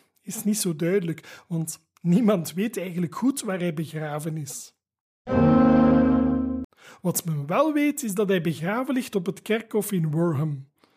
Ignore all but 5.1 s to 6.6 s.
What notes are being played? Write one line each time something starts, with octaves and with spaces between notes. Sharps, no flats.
D#2 C4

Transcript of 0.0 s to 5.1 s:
is niet zo duidelijk, want niemand weet eigenlijk goed waar hij begraven is.